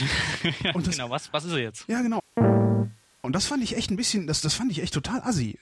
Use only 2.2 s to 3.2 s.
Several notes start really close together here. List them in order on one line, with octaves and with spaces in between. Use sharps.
A#3 A2 G3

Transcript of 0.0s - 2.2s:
Und das- genau, was, was ist er jetzt? Ja, genau.